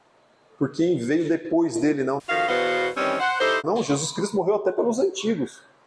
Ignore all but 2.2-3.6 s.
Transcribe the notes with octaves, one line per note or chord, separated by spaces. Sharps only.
F2 D#3 F#4 F5
E2 B2 B3 F#4 C5 F5
D#3 E3 G3 C4 C#4
C5 F#5
D#4 E4 G4 A4 C5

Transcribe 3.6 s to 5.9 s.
Não, Jesus Cristo morreu até pelos antigos,